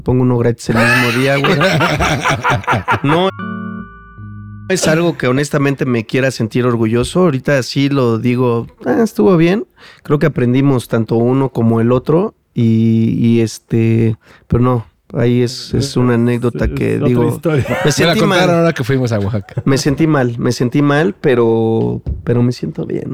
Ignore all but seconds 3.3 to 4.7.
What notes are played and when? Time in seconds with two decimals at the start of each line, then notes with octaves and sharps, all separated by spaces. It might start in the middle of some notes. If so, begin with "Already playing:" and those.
Already playing: G#2 C#6 F6
3.39 F#3 A3 D6 F#6
3.79 A1
4.18 G#2 G#3